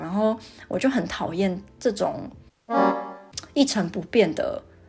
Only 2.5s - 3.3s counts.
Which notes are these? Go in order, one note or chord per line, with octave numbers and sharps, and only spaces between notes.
F#3 G3 A#3 C#4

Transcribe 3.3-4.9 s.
一成不变的。